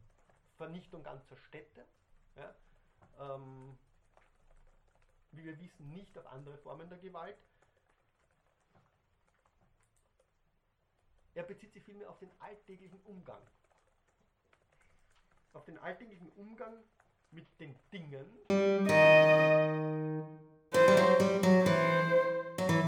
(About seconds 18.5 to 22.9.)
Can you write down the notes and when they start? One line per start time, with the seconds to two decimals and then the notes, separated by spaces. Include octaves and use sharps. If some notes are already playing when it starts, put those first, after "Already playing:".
Already playing: G3
18.89 D#3 D#5
20.74 E3 C5
20.88 G3
20.97 F#3
21.20 G3
21.43 F#3
21.66 E3 C5
22.58 F#3
22.69 E3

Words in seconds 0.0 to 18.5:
Vernichtung ganzer Städte, ja, ähm, wie wir wissen, nicht auf andere Formen der Gewalt. Er bezieht sich vielmehr auf den alltäglichen Umgang. Auf den alltäglichen Umgang mit den Dingen,